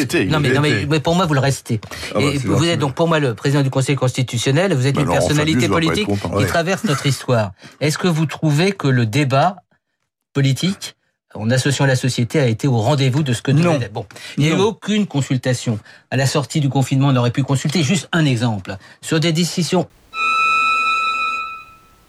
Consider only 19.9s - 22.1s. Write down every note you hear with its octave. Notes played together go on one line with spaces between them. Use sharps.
D#6 E6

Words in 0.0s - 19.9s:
Non, mais, non, mais, pour moi, vous le restez. Ah bah, et vous êtes donc pour moi le président du Conseil constitutionnel. Vous êtes bah une personnalité politique qui traverse notre histoire. Est-ce que vous trouvez que le débat politique en associant la société, a été au rendez-vous de ce que nous non. Bon, il n'y a eu aucune consultation. À la sortie du confinement, on aurait pu consulter juste un exemple sur des décisions